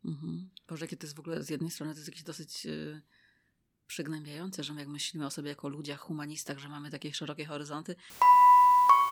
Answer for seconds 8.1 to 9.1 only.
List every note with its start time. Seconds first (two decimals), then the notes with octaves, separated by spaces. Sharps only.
8.22 B5
8.89 C#6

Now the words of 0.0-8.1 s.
-hmm. Boże, jakie to jest w ogóle z jednej strony to jest jakieś dosyć... Yy przygnębiające, że my jak myślimy o sobie jako ludziach, humanistach, że mamy takie szerokie horyzonty,